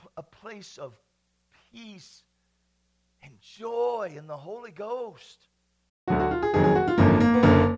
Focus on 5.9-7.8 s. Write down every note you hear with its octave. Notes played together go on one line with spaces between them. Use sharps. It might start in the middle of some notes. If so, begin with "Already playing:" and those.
D2 D3 F#3 F#4
F#4
F4
G#4
F#1 F2 D#3 F#3 G#4
G#4
F#4
F4
G#1 F#2 D3 F3 A#3
A#3
B3
F#1 F#2 D3 A#3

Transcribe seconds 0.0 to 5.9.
a place of peace and joy in the Holy Ghost.